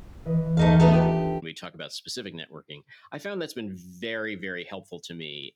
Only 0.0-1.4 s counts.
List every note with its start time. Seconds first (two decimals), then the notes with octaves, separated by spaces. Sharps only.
0.25 E3 B4 D#5
0.57 D#2 A3 D#4 F5
0.80 A3 B3 D4 D#4 F4 A4
0.94 G4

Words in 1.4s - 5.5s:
we talk about specific networking. I found that's been very, very helpful to me.